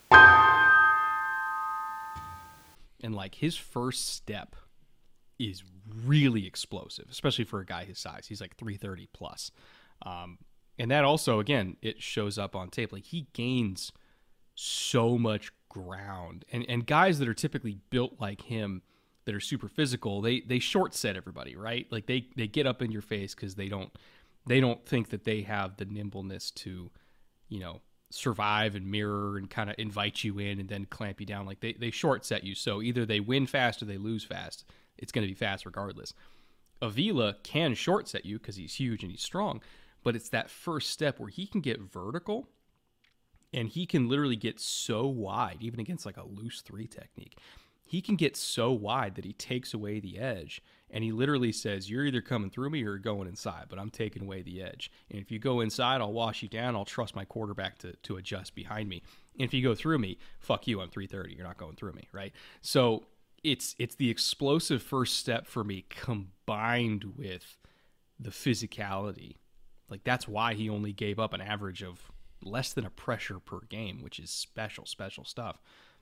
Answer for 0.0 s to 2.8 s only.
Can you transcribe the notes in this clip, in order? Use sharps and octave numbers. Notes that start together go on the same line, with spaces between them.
A5 C6 D#6 G6